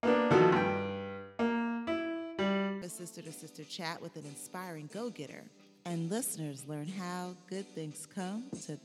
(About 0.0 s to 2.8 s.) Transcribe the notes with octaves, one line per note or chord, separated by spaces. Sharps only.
A#3 B3 D4
B2 D#3 F3 D#4 F#4 A4
G2 G5
A#3
E4
G3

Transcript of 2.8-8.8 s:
a sister to sister chat with an inspiring go getter. And listeners learn how good things come to